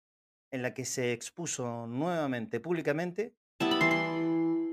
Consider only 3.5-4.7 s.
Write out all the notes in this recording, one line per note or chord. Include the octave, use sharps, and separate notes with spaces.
G3 B3 E4 A5
B5
E3 C6
C6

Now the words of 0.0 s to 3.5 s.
en la que se expuso nuevamente públicamente,